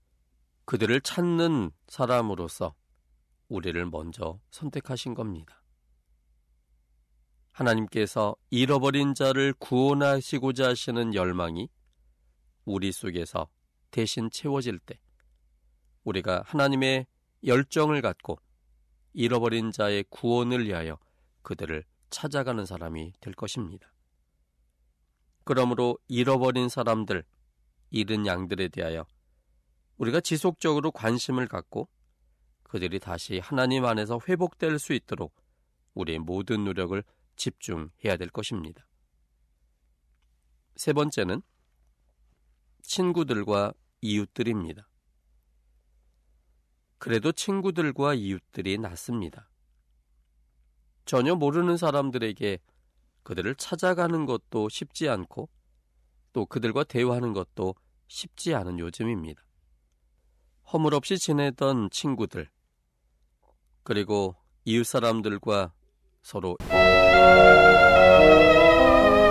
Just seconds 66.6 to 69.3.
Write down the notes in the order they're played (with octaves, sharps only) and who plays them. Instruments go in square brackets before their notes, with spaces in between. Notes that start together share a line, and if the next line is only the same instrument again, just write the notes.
[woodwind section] F#2 [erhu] E5
[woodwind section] F#2
[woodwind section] F#3 [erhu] F5
[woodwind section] D#3
F#2
F#2
[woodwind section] F#3 [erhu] E5
[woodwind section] D#3
E3
E4
[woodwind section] C4 [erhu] D#5
[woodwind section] G#3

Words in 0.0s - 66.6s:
그들을 찾는 사람으로서 우리를 먼저 선택하신 겁니다. 하나님께서 잃어버린 자를 구원하시고자 하시는 열망이 우리 속에서 대신 채워질 때 우리가 하나님의 열정을 갖고 잃어버린 자의 구원을 위하여 그들을 찾아가는 사람이 될 것입니다. 그러므로 잃어버린 사람들, 잃은 양들에 대하여 우리가 지속적으로 관심을 갖고 그들이 다시 하나님 안에서 회복될 수 있도록 우리의 모든 노력을 집중해야 될 것입니다. 세 번째는 친구들과 이웃들입니다. 그래도 친구들과 이웃들이 낫습니다. 전혀 모르는 사람들에게 그들을 찾아가는 것도 쉽지 않고 또 그들과 대화하는 것도 쉽지 않은 요즘입니다. 허물없이 지내던 친구들, 그리고 이웃 사람들과 서로